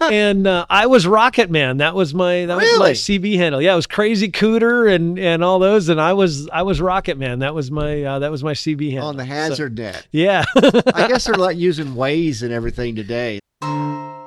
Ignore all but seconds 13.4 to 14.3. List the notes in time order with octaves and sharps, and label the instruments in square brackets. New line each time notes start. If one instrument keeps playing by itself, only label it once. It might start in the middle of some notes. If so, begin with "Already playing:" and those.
[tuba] D3 [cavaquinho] C5 E5 A#5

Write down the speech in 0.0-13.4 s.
and uh, I was Rocket Man. That was my that really? was my CB handle. Yeah, it was Crazy Cooter and and all those. And I was I was Rocket Man. That was my uh, that was my CB handle on the Hazard so, net. Yeah, I guess they're like using Waze and everything today.